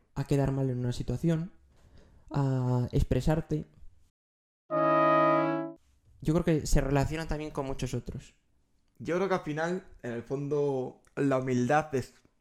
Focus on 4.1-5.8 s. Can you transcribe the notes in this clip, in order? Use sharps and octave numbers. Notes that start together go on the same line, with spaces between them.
D#3 C#4 E4 D#5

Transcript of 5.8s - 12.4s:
Yo creo que se relaciona también con muchos otros. Yo creo que al final, en el fondo, la humildad es